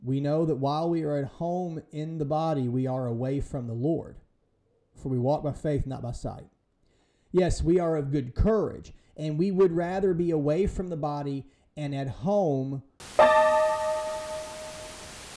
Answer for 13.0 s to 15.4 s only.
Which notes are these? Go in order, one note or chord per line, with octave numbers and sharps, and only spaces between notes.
D#5 A5 D6 A6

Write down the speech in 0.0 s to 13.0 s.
We know that while we are at home in the body, we are away from the Lord. For we walk by faith, not by sight. Yes, we are of good courage, and we would rather be away from the body and at home